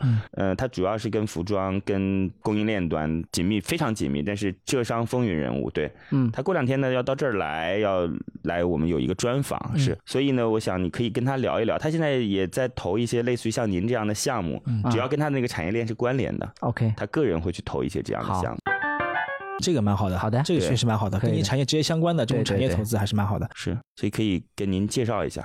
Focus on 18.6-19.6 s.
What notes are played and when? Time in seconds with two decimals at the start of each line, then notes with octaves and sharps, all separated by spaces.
18.67 G4 B4 G5
18.82 D4 A5
19.00 D#4 F4 C5 D5 F5
19.14 F5 F#5 G#5 A5 B5
19.28 C#5
19.40 G4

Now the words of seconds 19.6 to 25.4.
这个蛮好的，好的，这个确实蛮好的，跟您产业直接相关的这种产业投资还是蛮好的。是，所以可以跟您介绍一下。